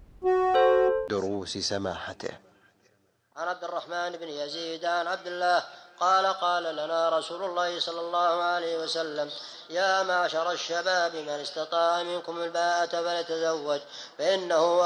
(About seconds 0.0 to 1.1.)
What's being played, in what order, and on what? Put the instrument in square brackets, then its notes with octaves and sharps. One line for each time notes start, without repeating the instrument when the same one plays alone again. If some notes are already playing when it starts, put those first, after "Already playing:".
[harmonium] F#4
[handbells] A4 C5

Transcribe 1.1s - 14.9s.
دروس سماحته عن عبد الرحمن بن يزيد عن عبد الله قال قال لنا رسول الله صلى الله عليه وسلم يا معشر الشباب من استطاع منكم الباءة فليتزوج فإنه